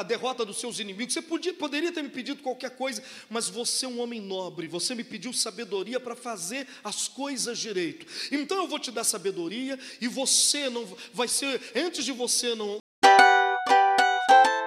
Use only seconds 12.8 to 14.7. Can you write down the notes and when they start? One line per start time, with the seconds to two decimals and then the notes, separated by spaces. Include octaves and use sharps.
13.03 G4 B4 D5 E5
13.19 F#5
13.66 G4 B4 D5
13.98 F#5
14.29 E4 A4 C5 G5
14.45 A5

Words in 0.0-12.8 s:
a derrota dos seus inimigos, você podia, poderia ter me pedido qualquer coisa, mas você é um homem nobre, você me pediu sabedoria para fazer as coisas direito. Então eu vou te dar sabedoria e você não vai ser, antes de você não,